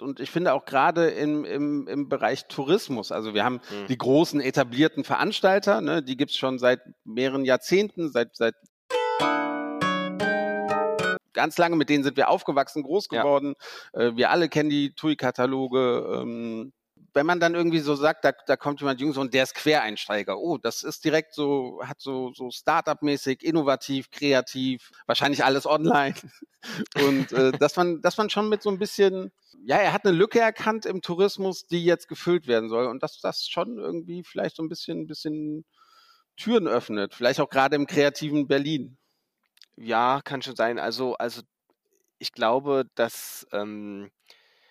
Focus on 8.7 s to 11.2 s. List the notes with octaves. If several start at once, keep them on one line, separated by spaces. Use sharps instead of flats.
A4 B4 C5
A#3 D4 E4 F#5 D#6
F#3 C#5
G#3 D#4 G5
A4 D#5
F#3 D#5 F#5